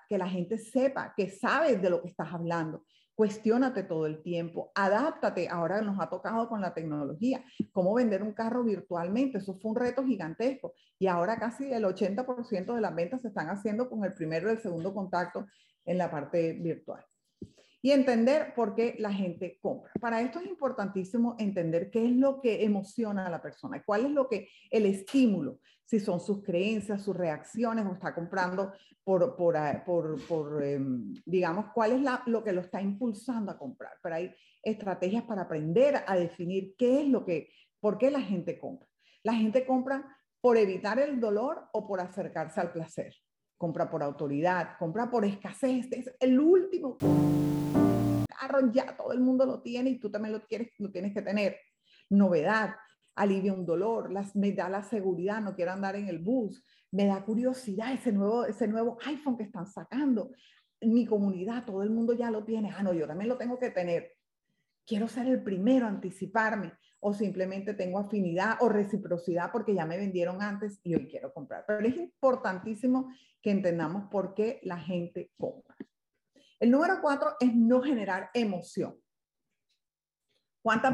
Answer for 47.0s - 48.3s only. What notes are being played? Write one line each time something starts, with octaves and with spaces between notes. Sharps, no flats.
G1 G2 D3 F3
A#1 A#2 G3 D4 F4